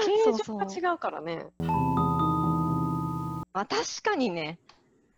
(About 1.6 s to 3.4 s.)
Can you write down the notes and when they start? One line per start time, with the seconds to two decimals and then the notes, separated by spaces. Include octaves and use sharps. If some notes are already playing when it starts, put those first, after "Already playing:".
Already playing: E2
1.69 A5
1.74 C3 B5
1.97 E2 D#6
2.19 D#3 D#6
2.44 E2
2.66 C3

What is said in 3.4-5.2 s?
あ、確かにね。